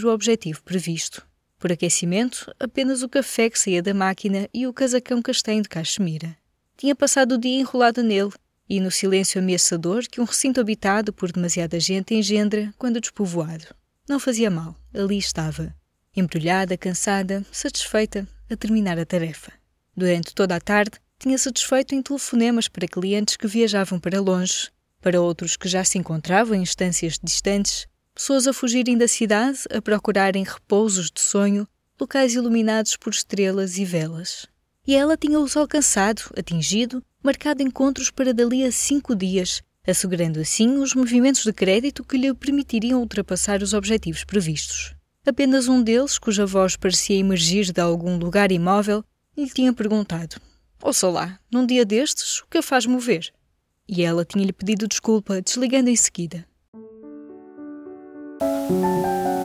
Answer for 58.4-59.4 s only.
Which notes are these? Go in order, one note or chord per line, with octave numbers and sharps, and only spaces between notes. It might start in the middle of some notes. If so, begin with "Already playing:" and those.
C#4 E5
F#3
A5
F#3
G5
C#4 F#5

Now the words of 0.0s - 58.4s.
o objetivo previsto. Por aquecimento, apenas o café que saía da máquina e o casacão castanho de cachemira. Tinha passado o dia enrolada nele e no silêncio ameaçador que um recinto habitado por demasiada gente engendra quando despovoado. Não fazia mal, ali estava, embrulhada, cansada, satisfeita a terminar a tarefa. Durante toda a tarde, tinha satisfeito em telefonemas para clientes que viajavam para longe, para outros que já se encontravam em instâncias distantes, pessoas a fugirem da cidade, a procurarem repousos de sonho, locais iluminados por estrelas e velas. E ela tinha-os alcançado, atingido, marcado encontros para dali a cinco dias, assegurando assim os movimentos de crédito que lhe permitiriam ultrapassar os objetivos previstos. Apenas um deles, cuja voz parecia emergir de algum lugar imóvel, lhe tinha perguntado: Ouça lá, num dia destes, o que a faz mover? E ela tinha-lhe pedido desculpa, desligando em seguida.